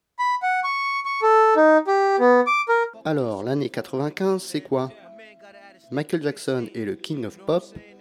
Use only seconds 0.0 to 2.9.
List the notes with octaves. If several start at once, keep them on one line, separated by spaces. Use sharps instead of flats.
B5
F#5
C#6
C#6
A4
D#4
G4
B3
D6
A#4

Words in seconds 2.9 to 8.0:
Alors, l'année 95, c'est quoi? Michael Jackson est le King of Pop.